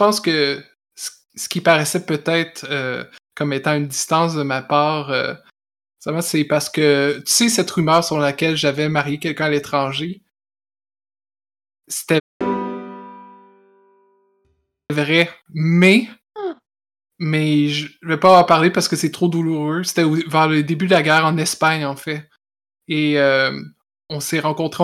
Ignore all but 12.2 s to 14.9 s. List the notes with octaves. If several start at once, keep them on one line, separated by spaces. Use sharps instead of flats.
G3 B3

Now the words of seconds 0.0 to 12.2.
pense que ce qui paraissait peut-être euh, comme étant une distance de ma part, euh, c'est parce que, tu sais, cette rumeur sur laquelle j'avais marié quelqu'un à l'étranger, c'était